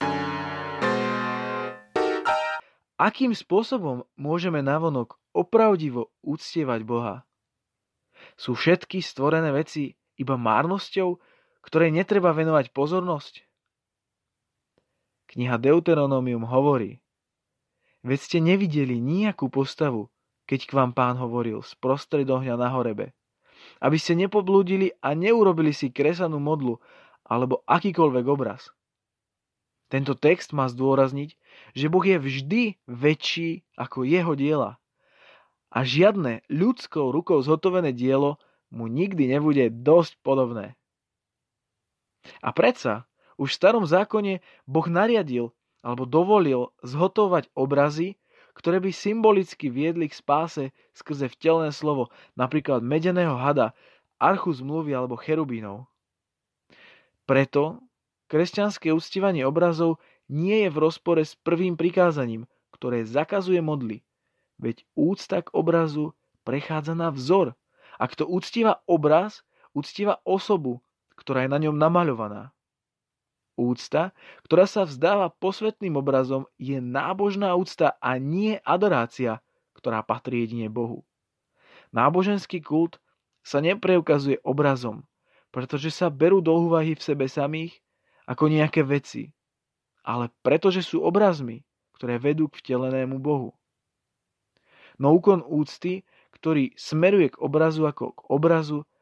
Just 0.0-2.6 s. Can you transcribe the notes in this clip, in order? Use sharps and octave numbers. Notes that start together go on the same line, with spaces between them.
F#2 D3 G#5
B2 G#3 C5 C6 A6
D#4 F#4 G4 A4 A#4
D#5 G5 A5 A#5 E6 F6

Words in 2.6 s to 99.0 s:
akým spôsobom môžeme navonok opravdivo úctievať Boha. Sú všetky stvorené veci iba márnosťou, ktorej netreba venovať pozornosť? Kniha Deuteronomium hovorí, veď ste nevideli nejakú postavu, keď k vám pán hovoril z prostred ohňa na horebe aby ste nepoblúdili a neurobili si kresanú modlu alebo akýkoľvek obraz. Tento text má zdôrazniť, že Boh je vždy väčší ako jeho diela. A žiadne ľudskou rukou zhotovené dielo mu nikdy nebude dosť podobné. A predsa, už v starom zákone Boh nariadil alebo dovolil zhotovať obrazy, ktoré by symbolicky viedli k spáse skrze vtelné slovo, napríklad medeného hada, archu zmluvy alebo cherubínov. Preto kresťanské uctívanie obrazov nie je v rozpore s prvým prikázaním, ktoré zakazuje modly, veď úcta k obrazu prechádza na vzor. A kto uctíva obraz, uctíva osobu, ktorá je na ňom namaľovaná. Úcta, ktorá sa vzdáva posvetným obrazom, je nábožná úcta a nie adorácia, ktorá patrí jedine Bohu. Náboženský kult sa nepreukazuje obrazom, pretože sa berú do úvahy v sebe samých ako nejaké veci, ale pretože sú obrazmi, ktoré vedú k vtelenému Bohu. No úkon úcty, ktorý smeruje k obrazu ako k obrazu,